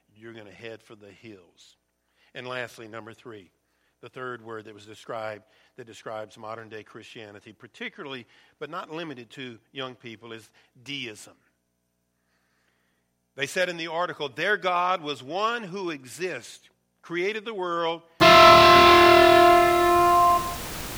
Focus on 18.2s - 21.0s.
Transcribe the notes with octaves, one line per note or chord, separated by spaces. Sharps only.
F4 E5